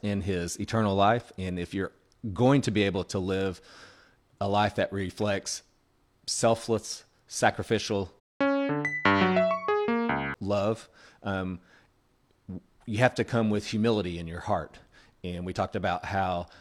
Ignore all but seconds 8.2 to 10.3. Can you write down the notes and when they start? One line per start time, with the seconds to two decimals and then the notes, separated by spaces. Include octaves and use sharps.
8.40 C#4
8.69 D3
8.85 B6
9.05 G2
9.21 F#3
9.36 E5
9.51 C#6
9.68 G#4
9.88 A#3
10.09 C#2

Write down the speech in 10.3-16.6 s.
love, um, you have to come with humility in your heart. And we talked about how